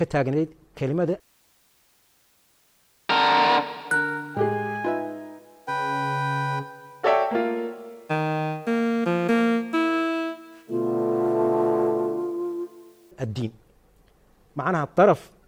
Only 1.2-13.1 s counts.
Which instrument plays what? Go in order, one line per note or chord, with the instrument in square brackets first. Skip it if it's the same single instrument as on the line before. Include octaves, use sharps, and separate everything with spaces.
[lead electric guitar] D3 A#4
[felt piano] D3 [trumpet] A#4 [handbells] F#6
[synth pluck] A2 [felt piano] G#3 G4 G#4 [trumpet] G#5
[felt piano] D#4 [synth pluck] F4 B4 E5
[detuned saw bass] C#3 [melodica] B4 G5
[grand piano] F#4 A4 C#5 D5 E5 G5
A#3 F4
[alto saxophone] D#3
A#3
F3
A#3
E4
[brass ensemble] B2 D3 A3 [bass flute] F4